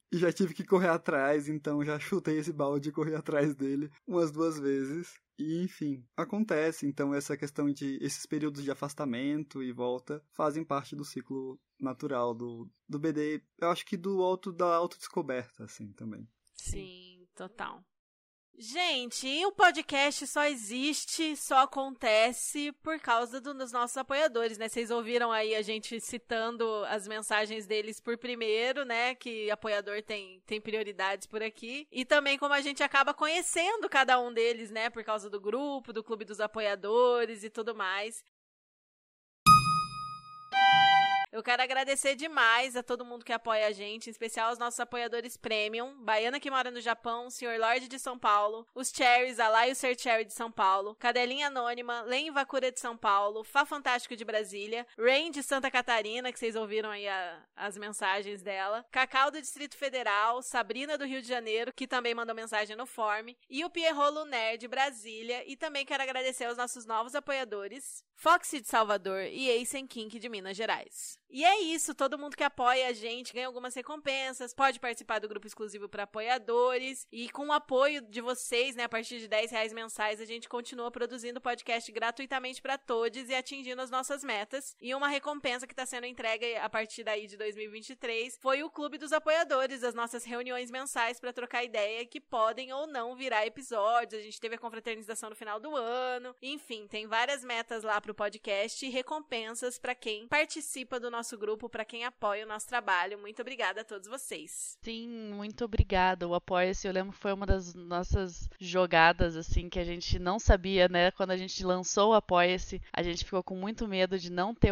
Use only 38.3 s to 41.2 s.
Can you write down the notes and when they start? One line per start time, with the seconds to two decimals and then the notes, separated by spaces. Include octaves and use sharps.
39.47 D#6
40.53 G5 B5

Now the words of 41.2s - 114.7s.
Eu quero agradecer demais a todo mundo que apoia a gente, em especial aos nossos apoiadores premium, Baiana que mora no Japão, Sr. Lorde de São Paulo, os Cherries, a Lá e o Ser Cherry de São Paulo, Cadelinha Anônima, Len Vacura de São Paulo, Fá Fantástico de Brasília, Rain de Santa Catarina, que vocês ouviram aí a- as mensagens dela, Cacau do Distrito Federal, Sabrina do Rio de Janeiro, que também mandou mensagem no form, e o Pierrot Luner de Brasília, e também quero agradecer aos nossos novos apoiadores, Foxy de Salvador e Ace Kink de Minas Gerais. E é isso, todo mundo que apoia a gente ganha algumas recompensas, pode participar do grupo exclusivo para apoiadores, e com o apoio de vocês, né, a partir de 10 reais mensais, a gente continua produzindo podcast gratuitamente para todos e atingindo as nossas metas. E uma recompensa que está sendo entregue a partir daí de 2023 foi o Clube dos Apoiadores, as nossas reuniões mensais para trocar ideia que podem ou não virar episódios. A gente teve a confraternização no final do ano. Enfim, tem várias metas lá pro podcast e recompensas para quem participa do nosso grupo, para quem apoia o nosso trabalho. Muito obrigada a todos vocês. Sim, muito obrigada. O Apoia-se, eu lembro que foi uma das nossas jogadas, assim, que a gente não sabia, né? Quando a gente lançou o Apoia-se, a gente ficou com muito medo de não ter